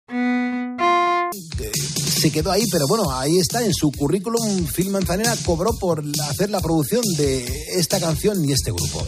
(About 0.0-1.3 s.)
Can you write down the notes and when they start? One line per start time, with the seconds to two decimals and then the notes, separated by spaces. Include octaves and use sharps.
0.12 B3
0.80 F4